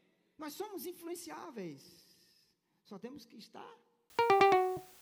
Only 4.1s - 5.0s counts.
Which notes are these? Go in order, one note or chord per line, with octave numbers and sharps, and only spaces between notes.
A#4
G4
G4
F#4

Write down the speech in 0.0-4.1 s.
Nós somos influenciáveis. Só temos que estar